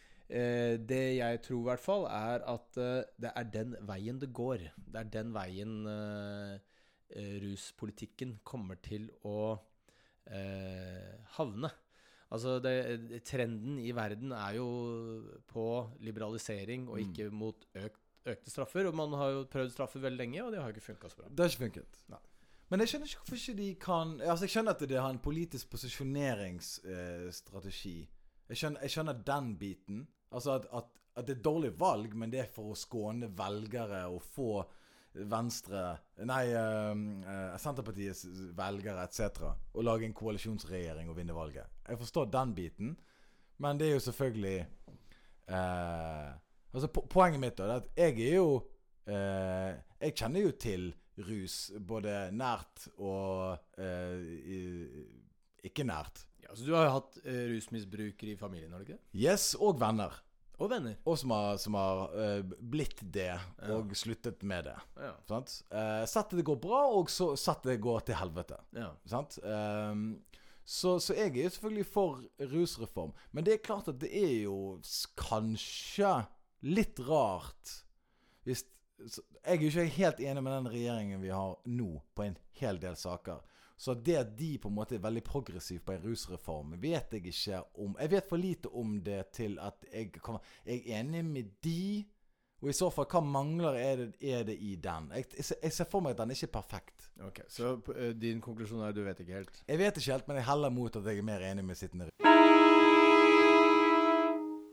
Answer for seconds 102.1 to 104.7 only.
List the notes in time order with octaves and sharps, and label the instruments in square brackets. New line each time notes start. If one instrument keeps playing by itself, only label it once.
[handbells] D#4 A#5 [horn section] E4 [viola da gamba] G#4